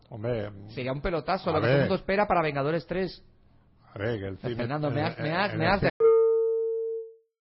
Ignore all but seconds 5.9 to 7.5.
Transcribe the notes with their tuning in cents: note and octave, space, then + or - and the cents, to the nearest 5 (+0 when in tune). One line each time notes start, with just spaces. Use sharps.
A4 +45